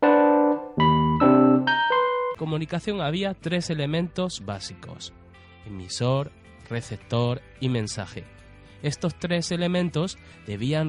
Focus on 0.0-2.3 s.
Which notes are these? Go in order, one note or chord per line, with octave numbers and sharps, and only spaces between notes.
D4 B4 C5 F#5 A5
D#2 B5
C3 C4 D4 E6
A#5 G6
B4 C6